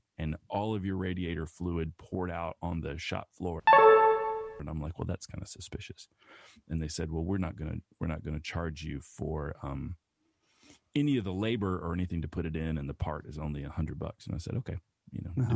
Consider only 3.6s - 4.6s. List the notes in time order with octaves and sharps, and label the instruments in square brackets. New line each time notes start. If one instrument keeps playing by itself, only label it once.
[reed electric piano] A5
C#5
A4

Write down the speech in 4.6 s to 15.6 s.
And I'm like, well, that's kind of suspicious. And they said, well, we're not gonna we're not gonna charge you for um, any of the labor or anything to put it in, and the part is only a hundred bucks. And I said, okay, you know, Uh-huh.